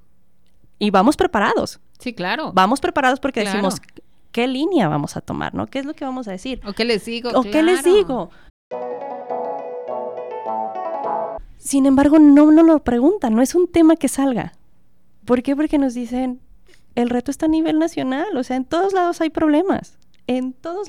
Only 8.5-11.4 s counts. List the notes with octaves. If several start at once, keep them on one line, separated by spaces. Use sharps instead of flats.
B2 F#3 B3 B4
F#4
C#4
C#4
B3
C#3 E3 A3 B3
C#4
B4
B2 A3 C#5
B4
A4
A2 A3
F#4
E4
C#4
C#3 E3 A3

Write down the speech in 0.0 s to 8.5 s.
Y vamos preparados. Sí, claro. Vamos preparados porque decimos, qué línea vamos a tomar, ¿no? ¿Qué es lo que vamos a decir? ¿O qué les digo? ¿O qué les digo?